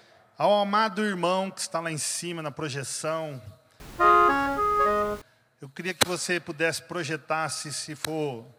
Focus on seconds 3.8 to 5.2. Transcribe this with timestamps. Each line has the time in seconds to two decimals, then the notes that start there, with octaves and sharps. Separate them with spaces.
3.99 F4 G#4 D#5
4.28 C#4 C#5
4.57 G#4
4.79 C#5
4.85 G#3 D#5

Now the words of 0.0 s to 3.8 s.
Ao amado irmão que está lá em cima na projeção,